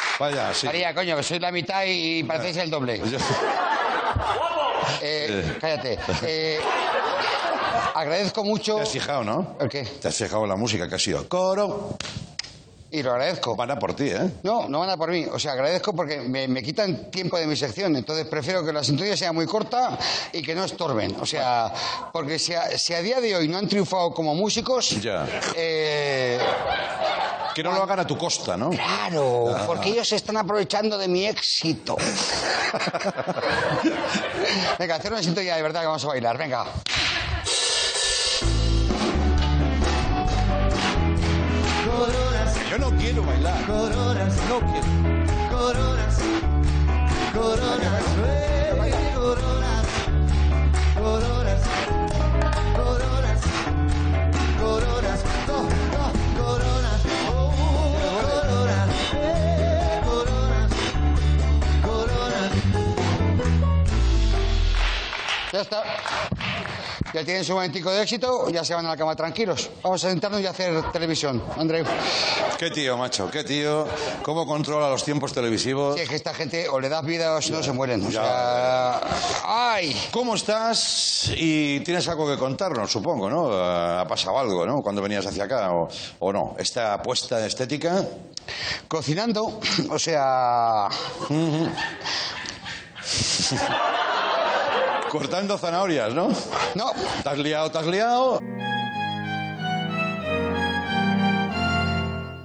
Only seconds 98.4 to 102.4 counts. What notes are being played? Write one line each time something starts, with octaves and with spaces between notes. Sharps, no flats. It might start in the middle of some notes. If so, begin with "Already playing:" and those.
Already playing: B2 G3 A#3
G#5 G#6
G#2 D#3 G#3 G#5 G#6
G5 G6
A2 E3 G3 F#5 F#6
E5 E6
F2 C#3 F#3 A#3 D#5 D#6
G#5 G#6
G#2 E3 G3 A#3 G5 G6
G5 G6
F2 C3 E3 A3 F5 F6